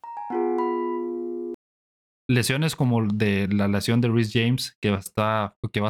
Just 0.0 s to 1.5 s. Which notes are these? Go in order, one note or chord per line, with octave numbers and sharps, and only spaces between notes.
A#5
G#5
B3 F4 G#4 F#5
B5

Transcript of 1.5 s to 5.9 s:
lesiones como de la lesión de Rhys James, que va, a estar, que va a